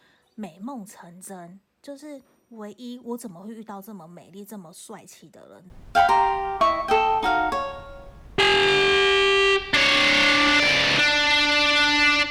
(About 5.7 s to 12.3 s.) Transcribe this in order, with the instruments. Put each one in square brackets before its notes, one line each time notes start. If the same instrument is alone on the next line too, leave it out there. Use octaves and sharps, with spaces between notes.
[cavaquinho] F5 G5 G#5 B5
G4 A#5 C6
E4 D#5 E5 C#6
A4 D#5 G5
D#4 F#4 F5
C#5
[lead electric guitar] G4 G#5
[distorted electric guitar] D4 C#5
C#2 D5
D4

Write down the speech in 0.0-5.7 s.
美梦成真，就是。唯一我怎么会遇到这么美丽、这么帅气的人？